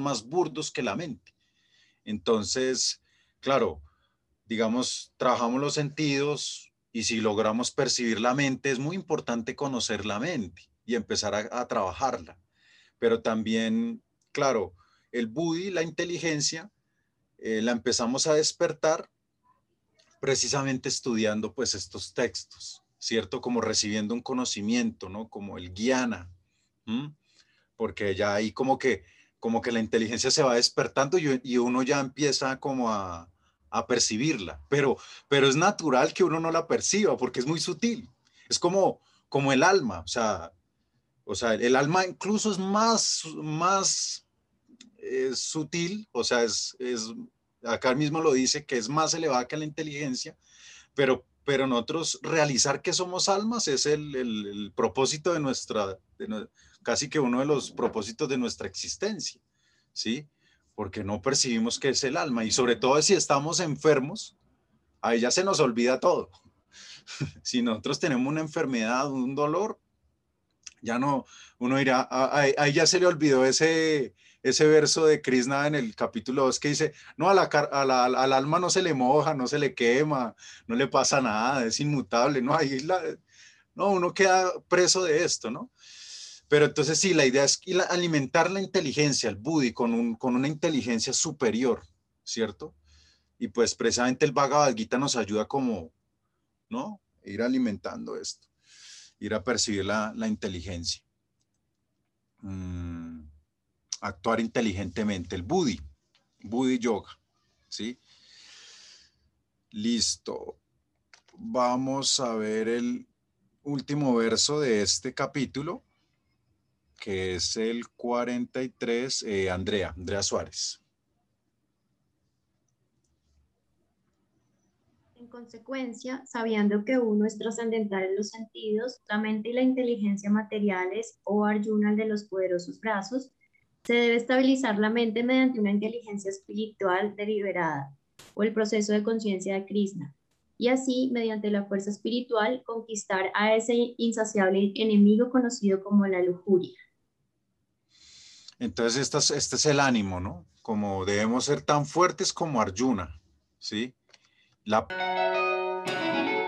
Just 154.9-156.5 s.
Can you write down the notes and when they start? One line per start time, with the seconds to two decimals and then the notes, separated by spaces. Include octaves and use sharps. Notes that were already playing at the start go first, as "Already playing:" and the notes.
Already playing: F#3
155.00 F#5
155.17 E5
155.34 D#5
155.87 F#3 F#4
156.01 E4
156.14 C#4
156.27 A4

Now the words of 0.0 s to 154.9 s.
más burdos que la mente. Entonces, claro, digamos, trabajamos los sentidos y si logramos percibir la mente, es muy importante conocer la mente y empezar a, trabajarla. Pero también, claro, el Budi, la inteligencia, eh, la empezamos a despertar precisamente estudiando pues estos textos, ¿cierto? Como recibiendo un conocimiento, ¿no? Como el guiana, porque ya ahí como que, como que la inteligencia se va despertando y, uno ya empieza como a, a, percibirla, pero, pero es natural que uno no la perciba porque es muy sutil, es como, como el alma, o sea, o sea, el alma incluso es más, más eh, sutil, o sea, es, es, acá mismo lo dice, que es más elevada que la inteligencia, pero, pero nosotros realizar que somos almas es el, propósito de nuestra, casi que uno de los propósitos de nuestra existencia, ¿sí? Porque no percibimos que es el alma y sobre todo si estamos enfermos, ahí ya se nos olvida todo. si nosotros tenemos una enfermedad, un dolor, ya no, uno dirá, ah, ahí, ya se le olvidó ese, ese verso de Krishna en el capítulo 2 que dice, no, a la, al alma no se le moja, no se le quema, no le pasa nada, es inmutable, ¿no? Ahí la, no, uno queda preso de esto, ¿no? Pero entonces sí, la idea es alimentar la inteligencia, el Budi, con, un, con una inteligencia superior, ¿cierto? Y pues precisamente el Bhagavad nos ayuda como, ¿no? Ir alimentando esto ir a percibir la, inteligencia. Mm, actuar inteligentemente, el Budi, Budi Yoga, ¿sí? Listo. Vamos a ver el último verso de este capítulo, que es el 43, eh, Andrea, Andrea Suárez. consecuencia, sabiendo que uno es trascendental en los sentidos, la mente y la inteligencia materiales o Arjuna de los poderosos brazos, se debe estabilizar la mente mediante una inteligencia espiritual deliberada o el proceso de conciencia de Krishna, y así, mediante la fuerza espiritual, conquistar a ese insaciable enemigo conocido como la lujuria. Entonces, este es, el ánimo, ¿no? Como debemos ser tan fuertes como Arjuna, ¿sí? La